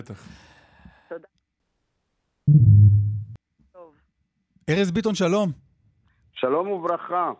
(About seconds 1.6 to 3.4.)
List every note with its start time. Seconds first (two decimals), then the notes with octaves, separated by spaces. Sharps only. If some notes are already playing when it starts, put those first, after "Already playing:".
2.48 D3
2.54 D#3
2.60 A#2
2.66 G#2